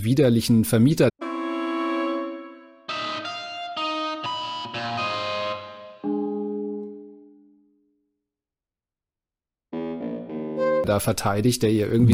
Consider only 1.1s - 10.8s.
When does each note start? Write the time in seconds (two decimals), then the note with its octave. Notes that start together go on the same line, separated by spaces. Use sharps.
1.21 C4 C#4 E4 C#5
2.89 D#4 E5
3.25 F5
3.77 D#4
4.24 A#2 B5
4.74 A#2
4.97 C5 D#5
6.04 G#3 D4
9.72 E2
10.00 A#1
10.28 D#2
10.56 C5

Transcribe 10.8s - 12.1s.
da verteidigt, der ihr irgendwie